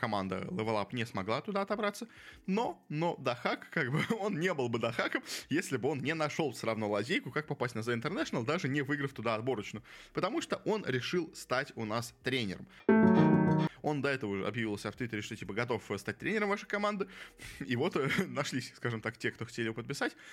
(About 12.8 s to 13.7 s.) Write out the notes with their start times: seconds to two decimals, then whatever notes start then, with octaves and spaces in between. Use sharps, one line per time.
12.89 A3
13.03 F#3
13.17 D#3
13.33 F#3
13.47 D#3